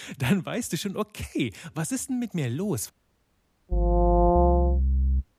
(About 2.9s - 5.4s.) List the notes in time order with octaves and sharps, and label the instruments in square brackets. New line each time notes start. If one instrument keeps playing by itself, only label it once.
[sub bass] G#1 [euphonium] F3
[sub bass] C2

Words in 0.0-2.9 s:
dann weißt du schon, okay, was ist denn mit mir los?